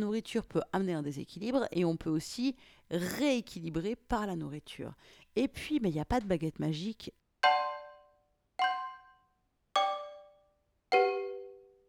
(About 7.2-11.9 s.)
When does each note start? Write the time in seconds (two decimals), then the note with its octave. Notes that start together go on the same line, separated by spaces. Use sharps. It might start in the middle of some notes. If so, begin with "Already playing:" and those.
7.43 D5 F#5 A5 C6 G6
8.59 F#5 C6 G6
9.76 D5 G5 D6
10.92 G4 B4 F#5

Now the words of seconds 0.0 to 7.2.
nourriture peut amener un déséquilibre et on peut aussi rééquilibrer par la nourriture. Et puis, mais il n'y a pas de baguette magique.